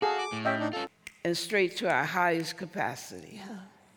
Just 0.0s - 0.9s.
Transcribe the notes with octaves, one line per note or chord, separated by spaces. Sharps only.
F#4 G#4 A4 F5
D6
A2
C#4 G4 D#5 E5 G5
D4 D#4
C#4 F4 A4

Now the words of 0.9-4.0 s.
and straight to our highest capacity. Yeah.